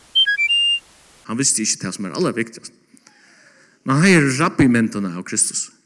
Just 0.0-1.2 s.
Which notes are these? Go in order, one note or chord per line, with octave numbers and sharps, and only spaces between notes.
G7
G#6
D7
F7